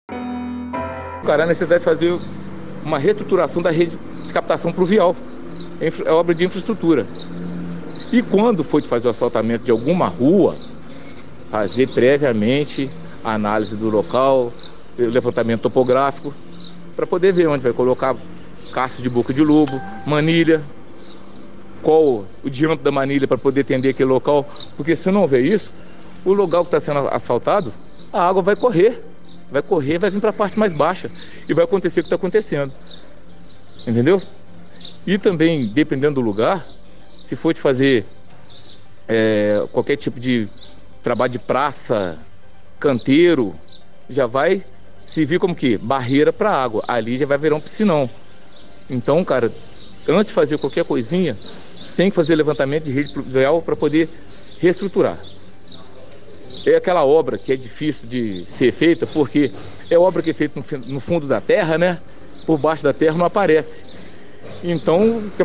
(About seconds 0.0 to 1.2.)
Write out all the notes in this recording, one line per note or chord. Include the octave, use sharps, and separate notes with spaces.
E1 B3
F1 C4 E5 B5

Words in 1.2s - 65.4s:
cara, a necessidade de fazer uma reestruturação da rede de captação pluvial. É, é obra de infraestrutura. E quando for fazer o assaltamento de alguma rua, fazer previamente a análise do local, levantamento topográfico, para poder ver onde vai colocar caças de boca de lobo, manilha, qual o diâmetro da manilha para poder atender aquele local, porque se não ver isso, o local que está sendo asfaltado, a água vai correr, vai correr, vai vir para a parte mais baixa e vai acontecer o que está acontecendo, entendeu? E também, dependendo do lugar, se for de fazer é, qualquer tipo de trabalho de praça, canteiro, já vai servir como que? Barreira para água. Ali já vai virar um piscinão. Então, cara, antes de fazer qualquer coisinha, tem que fazer levantamento de rede pluvial para poder reestruturar. É aquela obra que é difícil de ser feita, porque é obra que é feita no fundo da terra, né? Por baixo da terra não aparece. Então, o que é